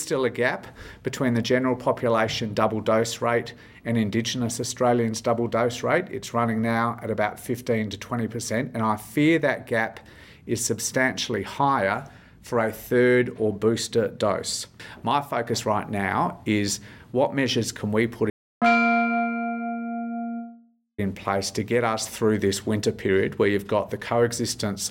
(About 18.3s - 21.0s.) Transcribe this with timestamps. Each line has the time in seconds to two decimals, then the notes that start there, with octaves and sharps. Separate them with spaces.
18.62 A#3 F5 F6 D7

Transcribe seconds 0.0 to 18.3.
still a gap between the general population double dose rate and Indigenous Australians double dose rate. It's running now at about 15 to 20%, and I fear that gap is substantially higher for a third or booster dose. My focus right now is what measures can we put